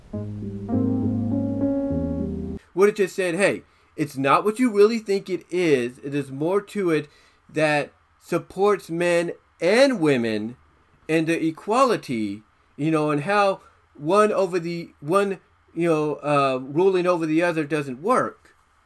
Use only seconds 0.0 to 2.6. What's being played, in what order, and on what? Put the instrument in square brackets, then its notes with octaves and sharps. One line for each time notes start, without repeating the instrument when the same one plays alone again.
[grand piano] G#2 [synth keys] G#3
[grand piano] G3
[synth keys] A#3
[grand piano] G#2 [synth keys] C4
[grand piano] G#2
C#4
C#4
E2
G3